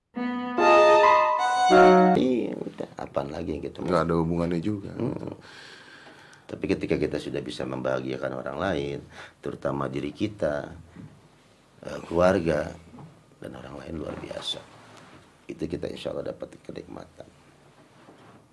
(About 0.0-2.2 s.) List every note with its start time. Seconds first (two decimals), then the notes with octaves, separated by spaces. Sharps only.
0.15 B3
0.58 F4 G#4 D#5 A5 A#5
1.03 B5 C6
1.38 F#5
1.71 F#3 D#4 F5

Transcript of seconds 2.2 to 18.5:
iya udah apaan lagi yang kita Nggak ada hubungannya juga. Tapi ketika kita sudah bisa membahagiakan orang lain, terutama diri kita, eh, keluarga, dan orang lain luar biasa. Itu kita insya Allah dapat kenikmatan.